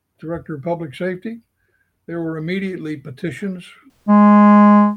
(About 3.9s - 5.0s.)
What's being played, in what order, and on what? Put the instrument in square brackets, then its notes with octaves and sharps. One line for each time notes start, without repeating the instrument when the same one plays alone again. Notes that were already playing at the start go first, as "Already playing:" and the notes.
[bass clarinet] G#3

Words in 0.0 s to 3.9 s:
director of public safety, there were immediately petitions